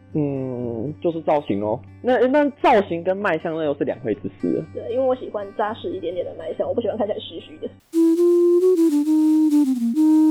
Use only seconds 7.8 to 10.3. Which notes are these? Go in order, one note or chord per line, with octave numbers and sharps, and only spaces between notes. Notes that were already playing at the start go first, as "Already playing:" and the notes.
E4
F4
F#4
E4
D4
D#4
D4
C4
B3
A#3
D#4